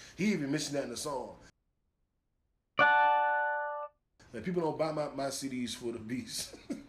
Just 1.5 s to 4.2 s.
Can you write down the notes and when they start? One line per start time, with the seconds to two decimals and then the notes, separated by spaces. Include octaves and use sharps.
2.79 D5 F#5 A5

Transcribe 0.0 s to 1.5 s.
He even mentioned that in the song.